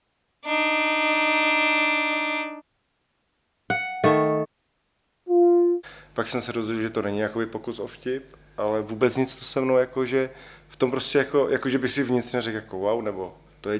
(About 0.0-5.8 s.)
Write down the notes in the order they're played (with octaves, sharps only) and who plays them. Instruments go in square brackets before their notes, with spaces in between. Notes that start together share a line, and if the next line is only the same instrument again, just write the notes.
[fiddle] D4 D#4
[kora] F#5
D#3 A3
[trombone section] F4